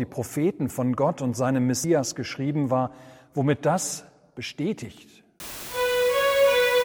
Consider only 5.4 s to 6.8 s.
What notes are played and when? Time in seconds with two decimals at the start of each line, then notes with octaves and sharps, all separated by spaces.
5.73 B4
6.11 C#5
6.48 B4